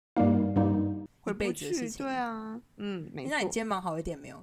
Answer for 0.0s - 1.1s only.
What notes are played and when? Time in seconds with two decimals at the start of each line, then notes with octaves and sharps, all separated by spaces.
0.16 G2 G3 A#3 D#4 F5
0.56 G2 G3 A#3 D#4